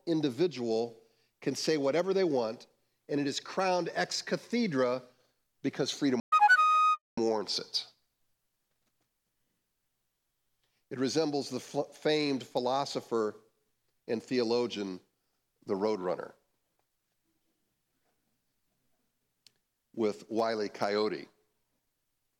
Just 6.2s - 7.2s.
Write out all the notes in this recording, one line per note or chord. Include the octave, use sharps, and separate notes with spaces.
D#6
G#5
F#6
D#6